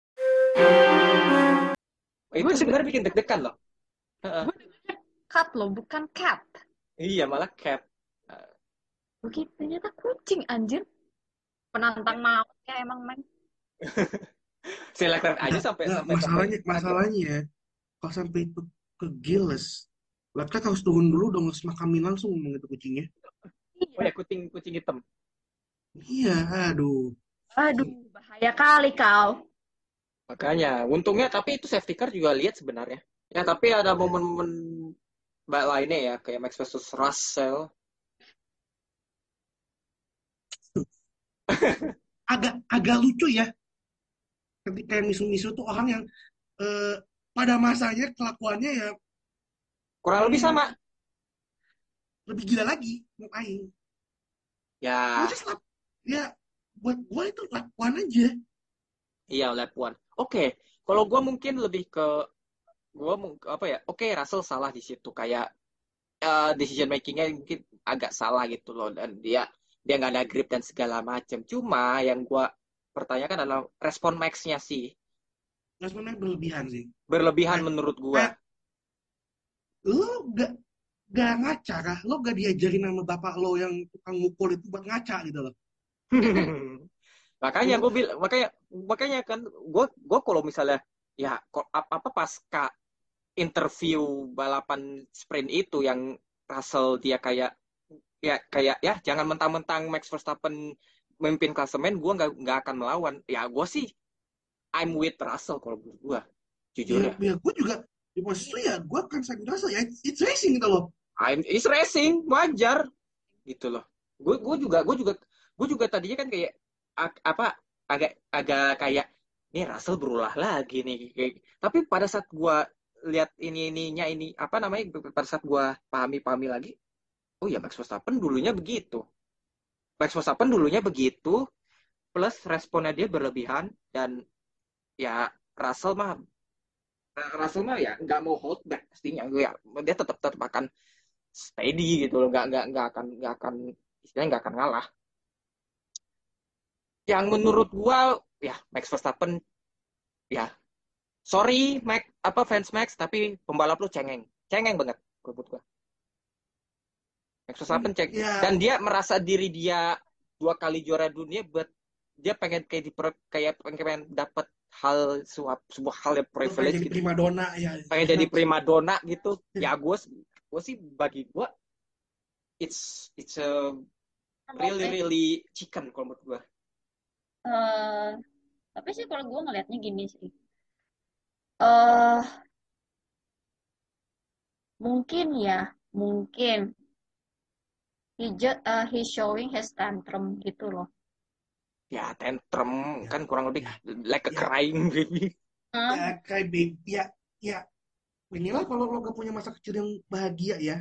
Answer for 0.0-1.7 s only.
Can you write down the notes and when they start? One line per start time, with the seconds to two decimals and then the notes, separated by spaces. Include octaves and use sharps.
0.19 C5
0.55 F3 F#3 G4 C5
0.88 D#4
1.27 C#4